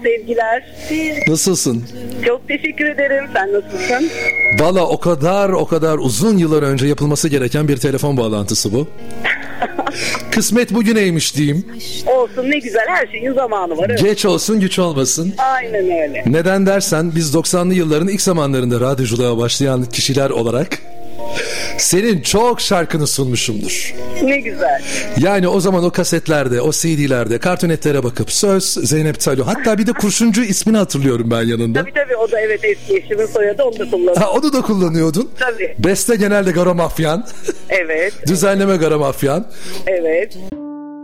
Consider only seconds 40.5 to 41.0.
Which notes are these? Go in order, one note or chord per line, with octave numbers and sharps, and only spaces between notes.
D4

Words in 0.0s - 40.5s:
sevgiler. Nasılsın? Çok teşekkür ederim. Sen nasılsın? Valla o kadar o kadar uzun yıllar önce yapılması gereken bir telefon bağlantısı bu. Kısmet bugüneymiş diyeyim. Olsun ne güzel, her şeyin zamanı var. Geç olsun güç olmasın. Aynen öyle. Neden dersen biz 90'lı yılların ilk zamanlarında radyoculuğa başlayan kişiler olarak senin çok şarkını sunmuşumdur. Ne güzel. Yani o zaman o kasetlerde, o CD'lerde, kartonetlere bakıp söz Zeynep Talo. Hatta bir de kurşuncu ismini hatırlıyorum ben yanında. Tabii tabii o da evet eski eşimin soyadı onu da kullanıyorum. Ha, onu da kullanıyordun. Tabii. Beste genelde Garo Mafyan. Evet, Düzenleme Garo Mafyan. evet.